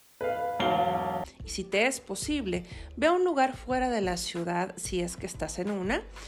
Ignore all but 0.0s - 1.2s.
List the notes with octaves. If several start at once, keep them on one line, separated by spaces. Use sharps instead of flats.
B4 F5
E1 B1 F5 G7